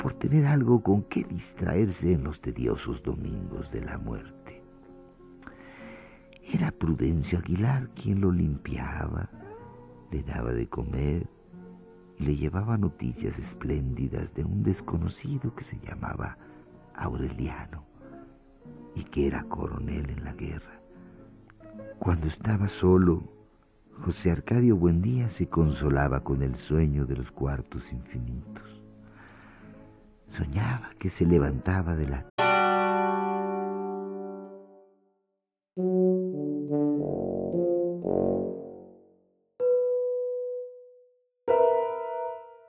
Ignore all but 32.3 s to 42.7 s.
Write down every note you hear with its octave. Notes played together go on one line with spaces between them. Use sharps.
G3 D4 F#4
F#3
D3
D3
F#1
F3
F#1
B4
A#4 B4 E5